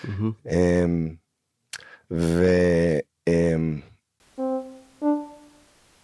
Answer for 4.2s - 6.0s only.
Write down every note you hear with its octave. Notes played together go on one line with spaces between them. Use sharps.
C4
D4